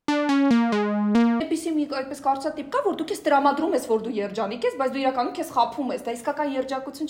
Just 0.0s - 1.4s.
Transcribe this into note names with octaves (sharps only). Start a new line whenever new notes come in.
D4
C#4
A#3
G#3
A#3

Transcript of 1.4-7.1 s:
այնպեսի մի այդպես կարծրատիպ կա, որ դու քեզ տրամադրում ես, որ դու երջանիկ ես, բայց դու իրականում քեզ խափում սպասում ես, դա իսկական երջանկություն